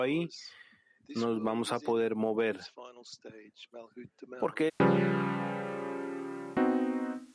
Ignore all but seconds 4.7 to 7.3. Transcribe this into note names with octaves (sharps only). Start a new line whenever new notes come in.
C#3 F3 G3 C#4 B4
B3 C4 D#4 F#4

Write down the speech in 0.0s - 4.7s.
ahí nos vamos a poder mover. Porque